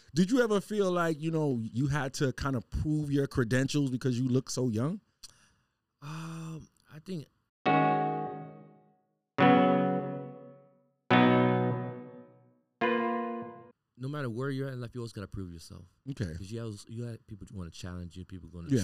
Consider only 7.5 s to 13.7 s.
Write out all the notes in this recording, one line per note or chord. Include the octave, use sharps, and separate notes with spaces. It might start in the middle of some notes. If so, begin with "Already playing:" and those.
D#3 G#3 C#4 F#4
C#3 F#3 B3
B2 F#3 B3 D#4
A#3 F4 B4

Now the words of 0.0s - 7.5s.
did you ever feel like you know you had to kind of prove your credentials because you look so young? um, I think